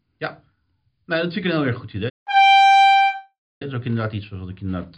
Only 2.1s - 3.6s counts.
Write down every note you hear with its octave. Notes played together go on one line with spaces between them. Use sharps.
G5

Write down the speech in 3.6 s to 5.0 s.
Dat is ook inderdaad iets wat ik inderdaad...